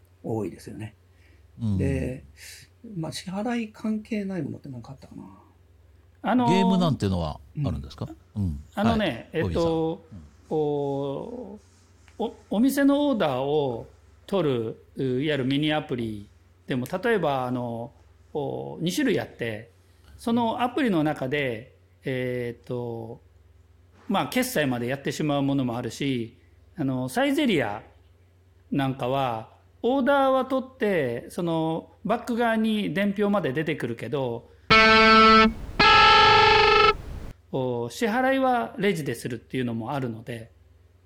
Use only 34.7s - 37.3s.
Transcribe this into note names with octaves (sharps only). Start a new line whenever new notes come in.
A3
G#4 A4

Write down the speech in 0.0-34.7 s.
多いですよね。うん、で、まあ、支払い関係ないものって何かあったかな？あのー、ゲームなんていうのはあるんですか、うん、あのね、はい、えっと、うん、おお店のオーダーを取るいわゆるミニアプリでも例えばあの お2種類あって そのアプリの中でえっ、とまあ決済までやってしまうものもあるしあのサイゼリアなんかはオーダーは取ってそのバック側に伝票まで出てくるけど